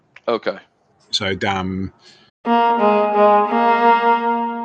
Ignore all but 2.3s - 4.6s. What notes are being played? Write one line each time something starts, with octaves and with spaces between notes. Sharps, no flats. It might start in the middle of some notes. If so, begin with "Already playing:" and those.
A#3
G#3
G#3
A#3